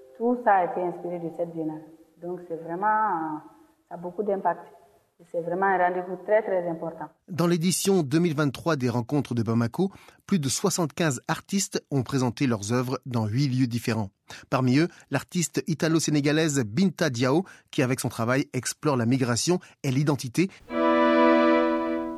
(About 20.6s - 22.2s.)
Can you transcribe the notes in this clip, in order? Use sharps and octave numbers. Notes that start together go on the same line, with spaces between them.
B3 E4 B4 D5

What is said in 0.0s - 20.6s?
Tout ça a été inspiré de cette biennale. Donc c'est vraiment, ça a beaucoup d'impact. C'est vraiment un rendez-vous très très important. Dans l'édition 2023 des rencontres de Bamako, plus de 75 artistes ont présenté leurs œuvres dans huit lieux différents. Parmi eux, l'artiste italo-sénégalaise Binta Diao, qui avec son travail explore la migration et l'identité